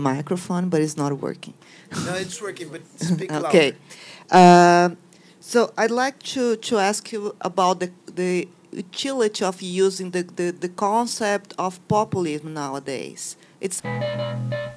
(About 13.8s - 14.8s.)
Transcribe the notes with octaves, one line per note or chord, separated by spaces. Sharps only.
B2 G#3 B4
D5
D5
D5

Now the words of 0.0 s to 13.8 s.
microphone, but it's not working. No, it's working, but speak louder. okay. Uh, so I'd like to, to ask you about the, the utility of using the, the, the concept of populism nowadays. It's